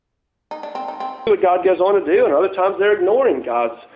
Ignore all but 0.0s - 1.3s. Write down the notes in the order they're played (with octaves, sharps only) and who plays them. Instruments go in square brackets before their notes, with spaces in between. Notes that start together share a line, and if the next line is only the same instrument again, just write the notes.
[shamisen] D#4
D4
C4
D#4
C4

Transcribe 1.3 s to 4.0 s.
what God goes on to do, and other times they're ignoring God's